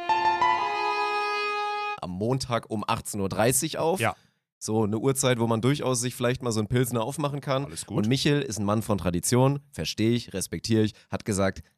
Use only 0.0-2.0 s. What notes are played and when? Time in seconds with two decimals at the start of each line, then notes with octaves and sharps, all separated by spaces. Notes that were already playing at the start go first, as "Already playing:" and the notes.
Already playing: F4
0.09 A5
0.25 A5
0.41 B5
0.57 G#4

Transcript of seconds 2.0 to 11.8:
am Montag um 18.30 Uhr auf. Ja. So eine Uhrzeit, wo man durchaus sich vielleicht mal so ein Pilsner aufmachen kann. Alles gut. Und Michel ist ein Mann von Tradition, verstehe ich, respektiere ich, hat gesagt,